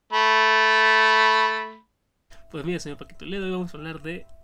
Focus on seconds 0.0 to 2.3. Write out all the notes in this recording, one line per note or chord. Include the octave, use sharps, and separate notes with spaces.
A3 B5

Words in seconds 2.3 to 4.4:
Pues mira, señor Paquito, le doy vamos a hablar de